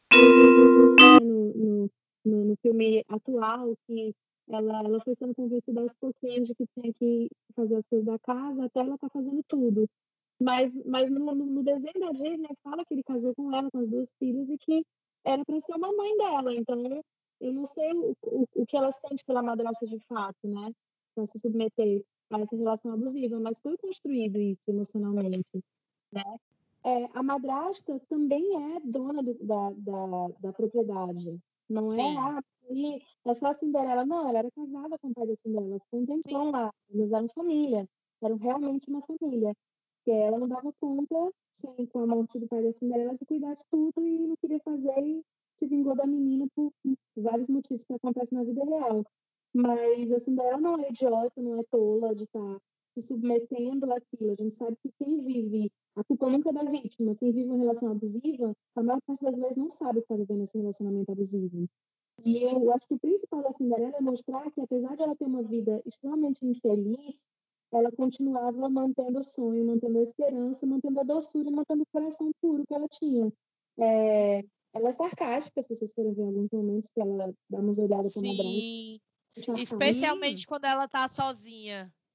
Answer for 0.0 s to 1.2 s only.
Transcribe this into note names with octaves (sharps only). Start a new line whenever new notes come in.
B3 C4 F4 A#4 B4
C4 D#4 B4 F#5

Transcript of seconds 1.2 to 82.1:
No, no, no, no filme atual, que ela, ela foi sendo convencida aos pouquinhos de que tinha que fazer as coisas da casa, até ela tá fazendo tudo. Mas, mas no, no, desenho da Disney fala que ele casou com ela, com as duas filhas, e que era para ser uma mãe dela. Então, eu não sei o, o, o que ela sente pela madrasta de fato, né? Para se submeter a essa relação abusiva, mas foi construído isso emocionalmente, né? É, a madrasta também é dona do, da, da, da propriedade. Não é, Sim. é, ah, e é só a Cinderela. Não, ela era casada com o pai da Cinderela. Foi um tempão lá. Eles eram família. Eram realmente uma família. Que ela não dava conta, sim, com a morte do pai da Cinderela, de cuidar de tudo e não queria fazer e se vingou da menina por vários motivos que acontecem na vida real. Mas a Cinderela não é idiota, não é tola de estar tá se submetendo àquilo. A gente sabe que quem vive a culpa nunca é da vítima. Quem vive uma relação abusiva, a maior parte das vezes não sabe que está vivendo esse relacionamento abusivo. E eu acho que o principal da Cinderela é mostrar que, apesar de ela ter uma vida extremamente infeliz, ela continuava mantendo o sonho, mantendo a esperança, mantendo a doçura, mantendo o coração puro que ela tinha. É, ela é sarcástica, se vocês forem ver em alguns momentos que ela dá umas olhadas para uma Sim, especialmente quando ela tá sozinha.